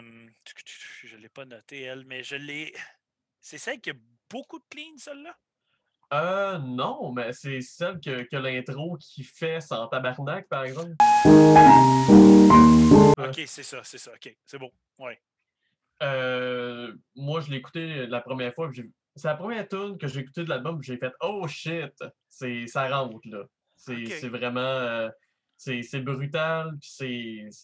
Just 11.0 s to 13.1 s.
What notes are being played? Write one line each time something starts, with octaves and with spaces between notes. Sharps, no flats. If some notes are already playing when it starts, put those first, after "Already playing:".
Already playing: G#5
D#3 G#3 D#4
G#5
C3 A#5
G3 A#3 D#4
D#2 C6
D3 G#3 D4